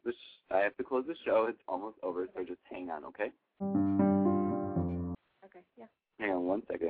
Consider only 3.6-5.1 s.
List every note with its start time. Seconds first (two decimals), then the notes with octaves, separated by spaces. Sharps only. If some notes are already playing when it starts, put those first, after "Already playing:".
Already playing: G3
3.74 G2
3.99 G3
4.25 F4
4.51 G3
4.76 F2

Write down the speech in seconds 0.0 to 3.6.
the I have to close the show. It's almost over, so just hang on, okay?